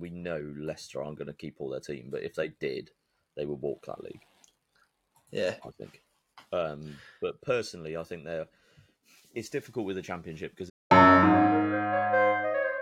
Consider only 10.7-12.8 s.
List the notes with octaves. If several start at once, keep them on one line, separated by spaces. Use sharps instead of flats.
F#2 C#5
D#5
G#2
C#5
A#4
C5
C#5
C5
D#5
C#5
C5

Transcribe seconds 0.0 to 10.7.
we know Leicester aren't going to keep all their team, but if they did, they would walk that league. Yeah, I think. Um, but personally, I think they're. It's difficult with the championship because